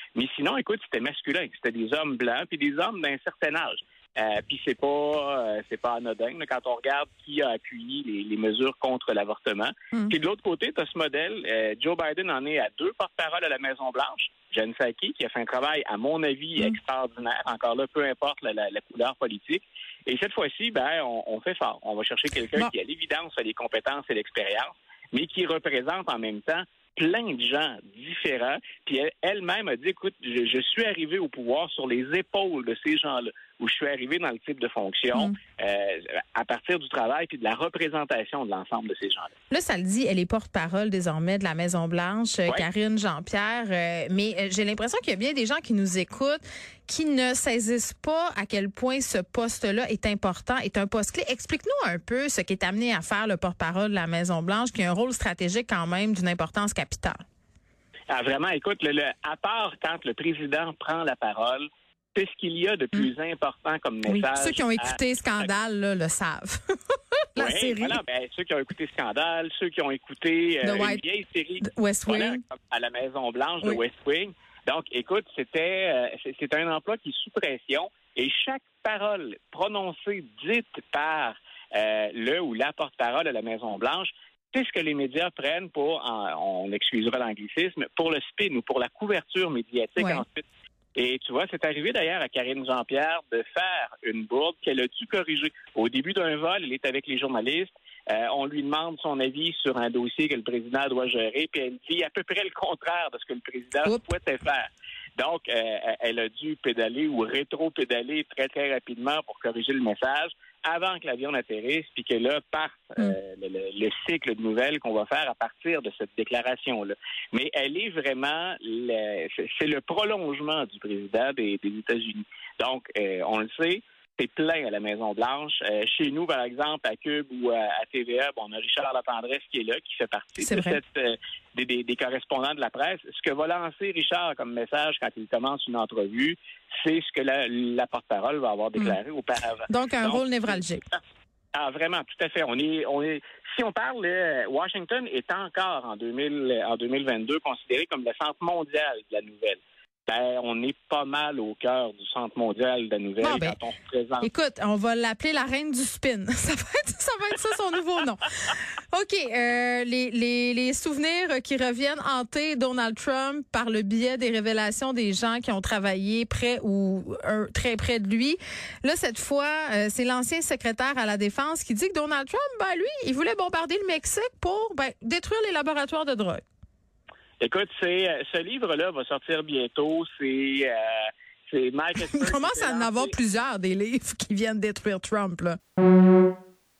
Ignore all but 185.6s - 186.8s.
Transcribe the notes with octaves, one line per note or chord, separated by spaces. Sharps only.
F#3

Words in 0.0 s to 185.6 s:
Mais sinon, écoute, c'était masculin, c'était des hommes blancs puis des hommes d'un certain âge. Euh, puis c'est pas euh, c'est pas anodin là, quand on regarde qui a appuyé les, les mesures contre l'avortement. Mm. Puis de l'autre côté, tu as ce modèle. euh, Joe Biden en est à deux porte-paroles à la Maison Blanche. Jen Psaki, qui a fait un travail, à mon avis, Mm. extraordinaire. Encore là, peu importe la, la- la couleur politique. Et cette fois-ci, ben, on, on fait fort. On va chercher quelqu'un Bon. qui, à l'évidence, a les compétences et l'expérience, mais qui représente en même temps plein de gens différents. Puis elle- elle-même a dit, écoute, je, je suis arrivé au pouvoir sur les épaules de ces gens-là, où je suis arrivé dans le type de fonction Mm. euh, à partir du travail puis de la représentation de l'ensemble de ces gens-là. Là, ça le dit, elle est porte-parole désormais de la Maison-Blanche, euh, Ouais. Karine Jean-Pierre. euh, mais euh, j'ai l'impression qu'il y a bien des gens qui nous écoutent qui ne saisissent pas à quel point ce poste-là est important, est un poste clé. Explique-nous un peu ce qui est amené à faire le porte-parole de la Maison-Blanche, qui a un rôle stratégique quand même d'une importance capitale. Ah, vraiment, écoute, le, le- à part quand le président prend la parole, c'est ce qu'il y a de plus important comme Oui. message. Ceux qui ont à- écouté Scandale là, le savent. la Ouais, série Voilà, ben, ceux qui ont écouté Scandale, ceux qui ont écouté euh, The une White- vieille série West Wing. voilà, à la Maison Blanche Oui. de West Wing. Donc, écoute, c'était euh, c'est c'est un emploi qui est sous pression et chaque parole prononcée, dite par euh, le ou la porte-parole de la Maison Blanche, c'est ce que les médias prennent pour, en- on excusera l'anglicisme, pour le spin ou pour la couverture médiatique Ouais. ensuite. Et tu vois, c'est arrivé d'ailleurs à Karine Jean-Pierre de faire une bourde qu'elle a dû corriger. Au début d'un vol, elle est avec les journalistes. Euh, on lui demande son avis sur un dossier que le président doit gérer, puis elle dit à peu près le contraire de ce que le président Oups. souhaitait faire. Donc, euh, elle a dû pédaler ou rétro-pédaler très, très rapidement pour corriger le message avant que l'avion n'atterrisse, puis que là parte euh, le, le- le cycle de nouvelles qu'on va faire à partir de cette déclaration-là. Mais elle est vraiment, le- c'est c'est le prolongement du président des, des États-Unis. Donc, euh, on le sait, c'est plein à la Maison-Blanche. Euh, chez nous, par exemple, à Cube ou à, TVA, bon, on a Richard Latendresse qui est là, qui fait partie de cette, euh, des, des, correspondants de la presse. Ce que va lancer Richard comme message quand il commence une entrevue, c'est ce que la, la porte-parole va avoir déclaré hmm. auparavant. Donc, un rôle névralgique. Ah, vraiment, tout à fait. On est, on est, si on parle, Washington est encore en 2000, en 2022 considéré comme le centre mondial de la nouvelle. Ben, on est pas mal au cœur du centre mondial de la nouvelle ben, quand on. Écoute, on va l'appeler la reine du spin. Ça va être ça, va être ça son nouveau nom. OK, euh, les, les, les souvenirs qui reviennent hanter Donald Trump par le biais des révélations des gens qui ont travaillé près ou très près de lui. Là, cette fois, euh, c'est l'ancien secrétaire à la défense qui dit que Donald Trump, ben lui, il voulait bombarder le Mexique pour ben, détruire les laboratoires de drogue. Écoute, c'est euh, ce livre-là va sortir bientôt. C'est euh, c'est Mike. Comment ça en avoir plusieurs des livres qui viennent détruire Trump là?